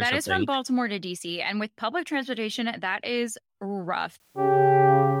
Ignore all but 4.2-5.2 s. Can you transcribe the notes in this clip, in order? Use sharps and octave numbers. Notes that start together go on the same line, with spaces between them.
C#3 G4